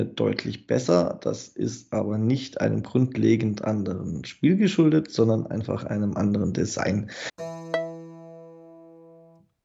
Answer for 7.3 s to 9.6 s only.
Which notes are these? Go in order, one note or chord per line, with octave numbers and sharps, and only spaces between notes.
E3
E5